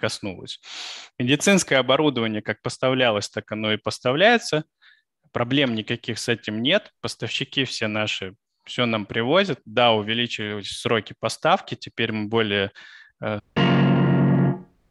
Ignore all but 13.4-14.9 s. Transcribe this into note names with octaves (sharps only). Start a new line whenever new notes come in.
C#3 F3 F#3 A#3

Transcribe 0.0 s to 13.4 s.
коснулось. Медицинское оборудование как поставлялось, так оно и поставляется. Проблем никаких с этим нет. Поставщики все наши все нам привозят. Да, увеличились сроки поставки, теперь мы более э,